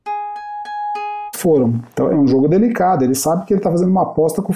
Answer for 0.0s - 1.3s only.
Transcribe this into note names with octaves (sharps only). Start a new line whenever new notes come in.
G#4
G#5
G#5
G#4